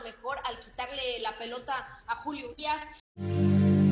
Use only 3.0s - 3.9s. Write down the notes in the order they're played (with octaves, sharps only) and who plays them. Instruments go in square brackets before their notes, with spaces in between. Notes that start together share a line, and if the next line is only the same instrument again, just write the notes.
[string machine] G2 D3 G3 F4